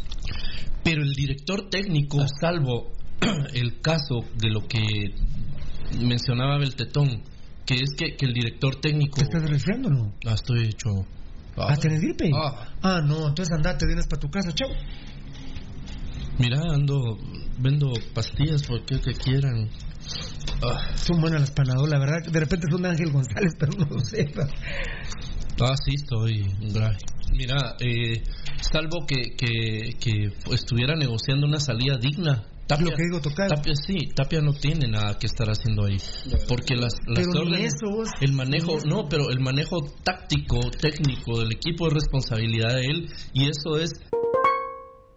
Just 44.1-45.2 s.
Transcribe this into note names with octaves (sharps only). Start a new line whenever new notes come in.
A#4
A#4
C5
C#6